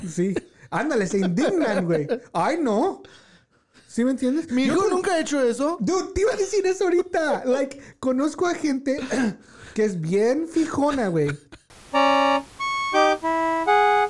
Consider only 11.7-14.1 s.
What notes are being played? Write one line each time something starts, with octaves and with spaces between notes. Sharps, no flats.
C#4 D5 A#5
C#6
D#4 G4 D6 G6
E4
G#4 F#5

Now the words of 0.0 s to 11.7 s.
Sí. Ándale, se indignan, güey. Ay, no. ¿Sí me entiendes? Mi Yo hijo con- nunca ha hecho eso. Dude, te iba a decir eso ahorita. Like, conozco a gente que es bien fijona, güey.